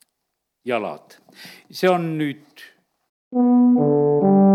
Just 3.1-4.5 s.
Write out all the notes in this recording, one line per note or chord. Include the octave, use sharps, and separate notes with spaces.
B3
D3
G3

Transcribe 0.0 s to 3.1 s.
jalad. see on nüüd